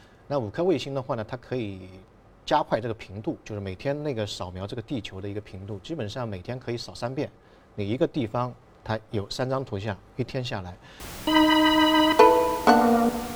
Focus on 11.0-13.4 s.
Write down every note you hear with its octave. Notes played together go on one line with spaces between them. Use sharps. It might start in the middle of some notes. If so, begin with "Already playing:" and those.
D#4 B5
E4 A4 B4
A#3 B3 D4 F#5